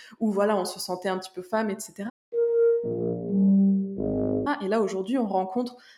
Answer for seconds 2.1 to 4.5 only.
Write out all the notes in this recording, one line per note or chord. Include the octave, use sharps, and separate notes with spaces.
A#4
A#1
G3
G#1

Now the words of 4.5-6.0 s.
Et là, aujourd'hui, on rencontre